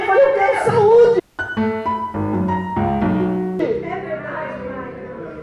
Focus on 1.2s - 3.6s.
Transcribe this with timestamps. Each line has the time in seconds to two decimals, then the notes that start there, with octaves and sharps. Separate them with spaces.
1.39 F#6
1.57 A3
1.86 B5
2.14 G#1
2.33 F#2
2.48 A#5
2.76 C#2
3.02 B1
3.20 F#3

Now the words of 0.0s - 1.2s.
Eu falei, eu quero saúde.